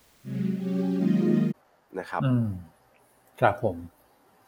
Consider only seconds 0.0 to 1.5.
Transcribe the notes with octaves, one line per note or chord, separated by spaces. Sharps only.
C3 F#3 G#3
F#3 C#4 G4
D#3 F#3 G#3 A#3 F4 D#5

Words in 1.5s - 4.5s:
นะครับครับผม